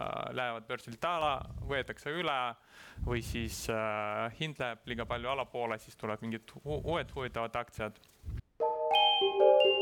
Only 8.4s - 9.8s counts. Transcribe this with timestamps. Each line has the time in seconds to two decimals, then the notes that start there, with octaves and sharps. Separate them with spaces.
8.60 A#4 D#5 A5
8.91 G5 G#5 D#7 G7
9.21 G4
9.40 A4 C5 D5 G#5
9.60 G4 F7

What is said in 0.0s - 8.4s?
lähevad börsilt alla, võetakse üle või siis äh, hind läheb liiga palju allapoole, siis tuleb mingid uued huvitavad aktsiad